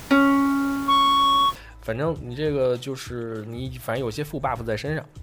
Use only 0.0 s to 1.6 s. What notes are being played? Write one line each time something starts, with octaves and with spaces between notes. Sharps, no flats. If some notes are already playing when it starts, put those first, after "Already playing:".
C#4
C#6